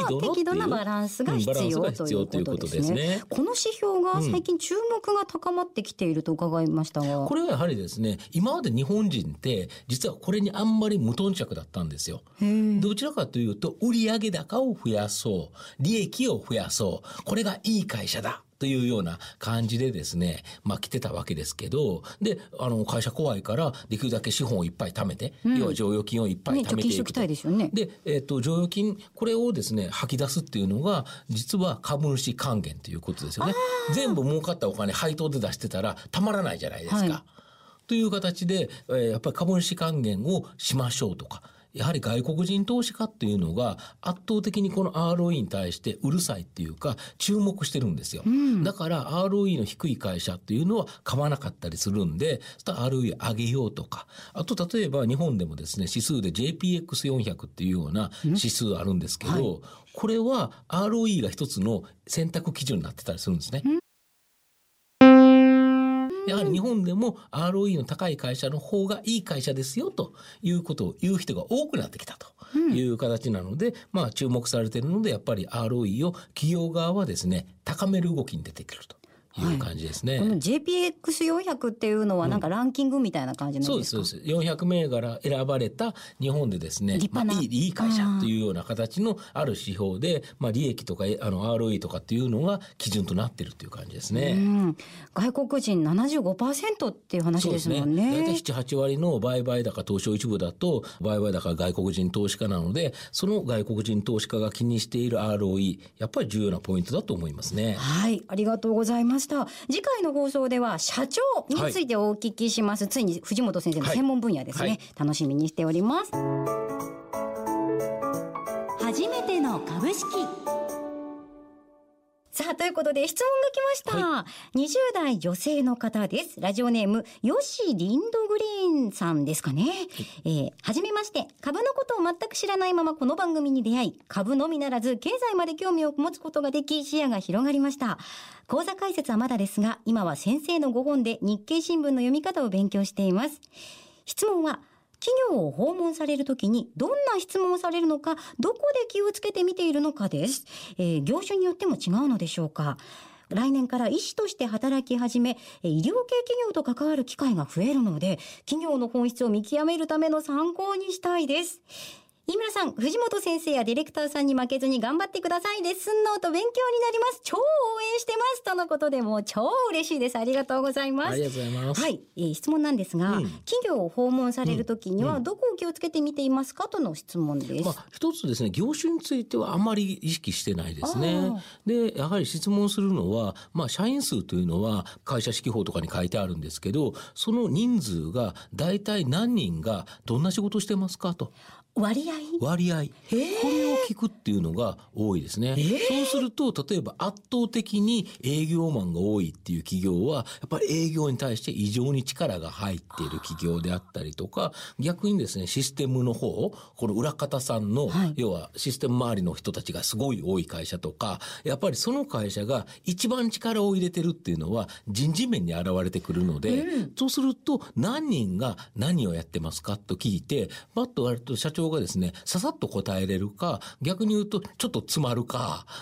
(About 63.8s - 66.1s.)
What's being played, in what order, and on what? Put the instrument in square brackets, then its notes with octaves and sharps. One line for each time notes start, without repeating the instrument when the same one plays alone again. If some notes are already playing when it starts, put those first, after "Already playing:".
[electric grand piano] C4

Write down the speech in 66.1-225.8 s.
やはり日本でも ROE の高い会社の方がいい会社ですよということを言う人が多くなってきたという形なので、まあ注目されているので、やっぱり ROE を企業側はですね、高める動きに出てくると。いう感じですね。はい、この JPX400 っていうのはなんかランキングみたいな感じなんですか、うん、そうです、そうです。400銘柄選ばれた日本でですね、まあ、いいいい会社というような形のある指標で、まあ利益とかあの ROE とかっていうのが基準となっているという感じですね。うん、外国人75%っていう話ですもんね。大体、7、8割の売買高東証一部だと、売買高外国人投資家なので、その外国人投資家が気にしている ROE、やっぱり重要なポイントだと思いますね。はい、ありがとうございました。次回の放送では社長についてお聞きします。はい、ついに藤本先生の専門分野ですね、はい、楽しみにしております。初めての株式。さあ、ということで質問が来ました。は い、20代女性の方です。ラジオネーム、ヨシリンドグリーンさんですかね。はい、えー、はじめまして、株のことを全く知らないままこの番組に出会い、株のみならず経済まで興味を持つことができ、視野が広がりました。講座解説はまだですが、今は先生のご本で日経新聞の読み方を勉強しています。質問は、企業を訪問されるときにどんな質問をされるのか、どこで気をつけて見ているのかです。えー、業種によっても違うのでしょうか。来年から医師として働き始め、医療系企業と関わる機会が増えるので、企業の本質を見極めるための参考にしたいです。飯村さん、藤本先生やディレクターさんに負けずに頑張ってください。レッスンノート勉強になります。超応援してます。とのことでも超嬉しいです。ありがとうございます。ありがとうございます。はい。えー、質問なんですが、うん、企業を訪問されるときには、どこを気をつけて見ていますか？との質問です。まあ、一つですね、業種についてはあまり意識してないですね。で、やはり質問するのは、まあ、社員数というのは会社指揮法とかに書いてあるんですけど、その人数が大体何人がどんな仕事してますか？と。割合？割合。これを聞くっていうのが多いですね。そうすると、例えば圧倒的に営業マンが多いっていう企業は、やっぱり営業に対して異常に力が入っている企業であったりとか、逆にですね、システムの方、この裏方さんの、はい、要はシステム周りの人たちがすごい多い会社とか、やっぱりその会社が一番力を入れてるっていうのは人事面に現れてくるので、うん、そうすると何人が何をやってますかと聞いて、バッと割ると社長がですね、ささっと答えれるか、逆に言うとちょっと詰まるか、